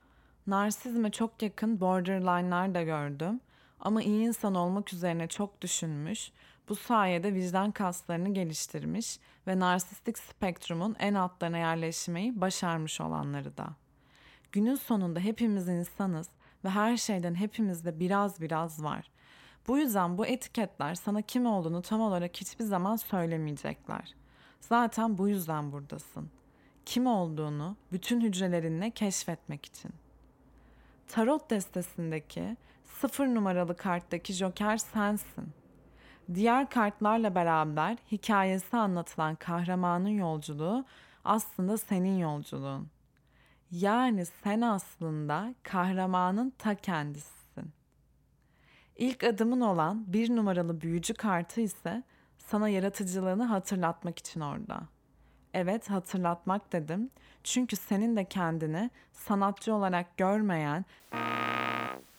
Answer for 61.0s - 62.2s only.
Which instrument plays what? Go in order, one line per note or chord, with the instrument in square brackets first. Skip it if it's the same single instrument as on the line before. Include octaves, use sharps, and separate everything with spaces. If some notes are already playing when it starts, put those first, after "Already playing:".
[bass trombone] C2 [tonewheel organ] A#2 A#3 D#4 [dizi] D#6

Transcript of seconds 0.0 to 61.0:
Narsizme çok yakın borderline'lar da gördüm ama iyi insan olmak üzerine çok düşünmüş, bu sayede vicdan kaslarını geliştirmiş ve narsistik spektrumun en altlarına yerleşmeyi başarmış olanları da. Günün sonunda hepimiz insanız ve her şeyden hepimizde biraz biraz var. Bu yüzden bu etiketler sana kim olduğunu tam olarak hiçbir zaman söylemeyecekler. Zaten bu yüzden buradasın. Kim olduğunu bütün hücrelerinle keşfetmek için. Tarot destesindeki sıfır numaralı karttaki Joker sensin. Diğer kartlarla beraber hikayesi anlatılan kahramanın yolculuğu aslında senin yolculuğun. Yani sen aslında kahramanın ta kendisisin. İlk adımın olan bir numaralı büyücü kartı ise sana yaratıcılığını hatırlatmak için orada. Evet hatırlatmak dedim. Çünkü senin de kendini sanatçı olarak görmeyen